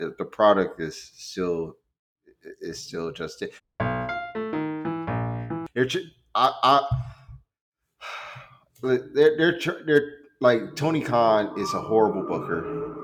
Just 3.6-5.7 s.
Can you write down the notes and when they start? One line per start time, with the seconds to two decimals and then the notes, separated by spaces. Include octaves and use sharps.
3.80 B1
4.09 F5
4.35 A3
4.53 D#3
4.85 E3
5.07 A#1
5.50 E3